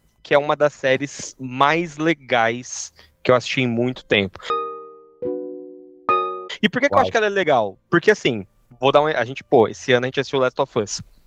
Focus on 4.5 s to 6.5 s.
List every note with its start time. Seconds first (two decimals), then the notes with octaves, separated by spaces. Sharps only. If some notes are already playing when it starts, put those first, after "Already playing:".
Already playing: D#4 G4 A#4 D#6
5.22 D4 F#4 B4
6.09 F#4 A#4 C#5 D#6